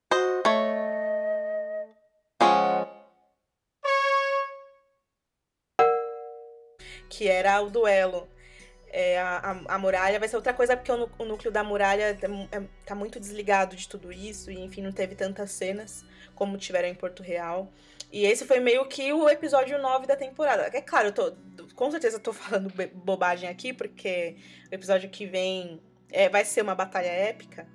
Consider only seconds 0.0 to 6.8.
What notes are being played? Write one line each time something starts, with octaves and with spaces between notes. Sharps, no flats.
F#4 C5 D#5
A3 C#5 D#5
F3 G#3 C#4 F#5
C#5
A#4 D5 F#5